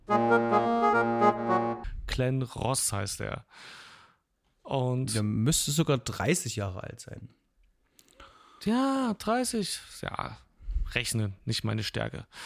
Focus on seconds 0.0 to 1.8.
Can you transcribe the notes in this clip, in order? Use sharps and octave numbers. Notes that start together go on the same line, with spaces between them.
A#2 G#3 G#4
A#3 A#4
G#3 A#3 G#4
G#4
A#2 A#3 A#4
G#3 G#4
A#2
F#3 F#4